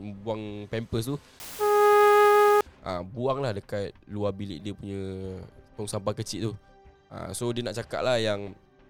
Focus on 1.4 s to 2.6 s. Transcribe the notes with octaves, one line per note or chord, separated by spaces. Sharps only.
G#4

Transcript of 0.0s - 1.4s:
Buang pampers tu